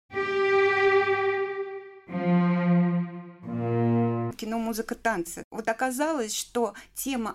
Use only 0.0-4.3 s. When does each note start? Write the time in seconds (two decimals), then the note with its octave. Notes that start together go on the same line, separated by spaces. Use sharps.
0.14 G4
2.10 F3
3.45 A#2